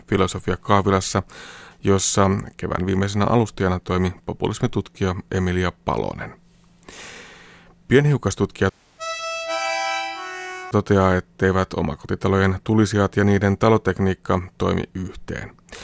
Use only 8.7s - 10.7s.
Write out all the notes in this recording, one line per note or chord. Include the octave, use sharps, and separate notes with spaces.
E5
E4 E5 G5
F#4